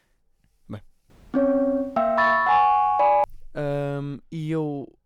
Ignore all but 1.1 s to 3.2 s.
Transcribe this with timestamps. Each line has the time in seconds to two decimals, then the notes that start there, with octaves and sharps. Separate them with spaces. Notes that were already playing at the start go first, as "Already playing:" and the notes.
1.34 C4 C#4 C#5
1.96 A#3 E5 F5 G5 E6
2.18 B5 C#6 E6 A6
2.46 F#5 G#5 C#6
2.99 D5 G#5 B5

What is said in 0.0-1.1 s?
Bem,